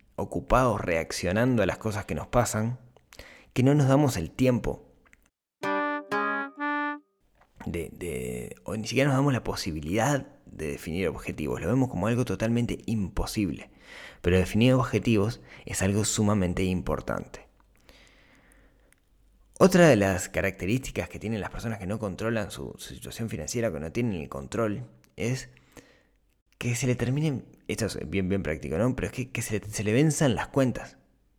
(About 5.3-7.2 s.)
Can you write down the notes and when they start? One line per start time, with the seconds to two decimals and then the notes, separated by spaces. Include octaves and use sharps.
5.63 G3 D4
6.11 G#3 C#4
6.59 D4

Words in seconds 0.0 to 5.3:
ocupados reaccionando a las cosas que nos pasan, que no nos damos el tiempo